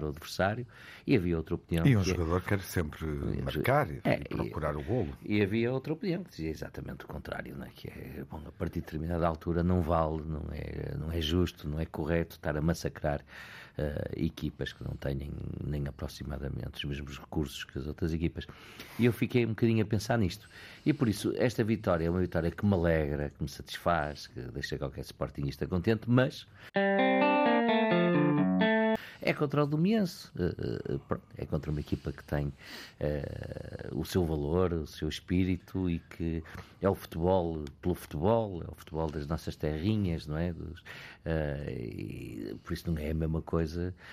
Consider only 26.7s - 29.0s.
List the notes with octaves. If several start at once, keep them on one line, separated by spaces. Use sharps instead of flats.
G3
C4
D4
A#3
A3
F3
D3
F#2
A3